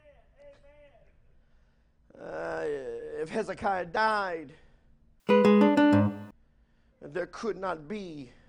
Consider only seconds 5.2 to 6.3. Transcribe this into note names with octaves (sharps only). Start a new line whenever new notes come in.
G#3 B4
G#3
D4
D4
G#2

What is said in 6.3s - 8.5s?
there could not be